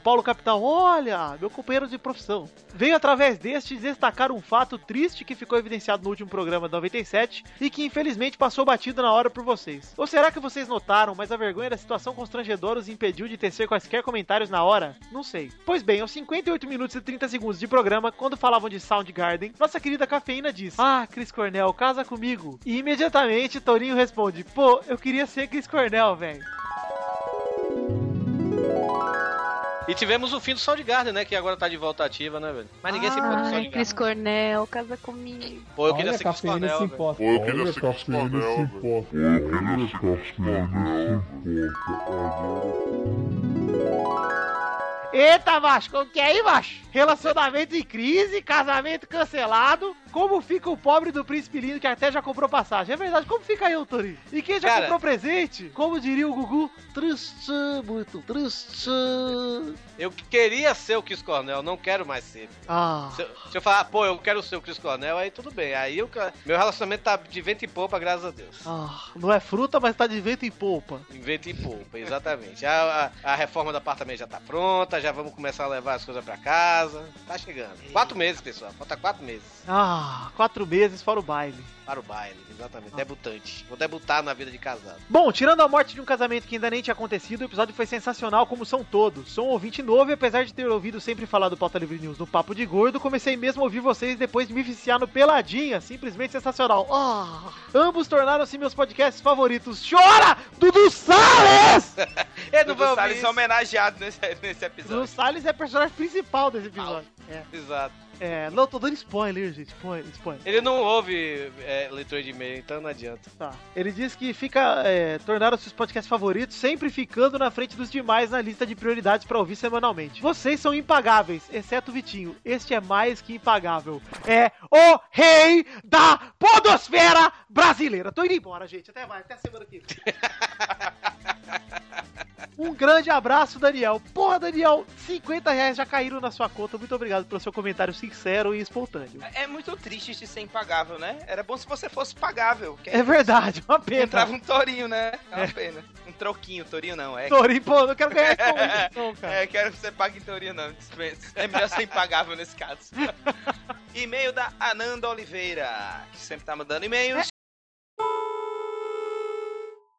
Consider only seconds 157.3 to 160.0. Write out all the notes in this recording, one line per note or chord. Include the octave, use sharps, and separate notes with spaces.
G#4 A4 A5 B5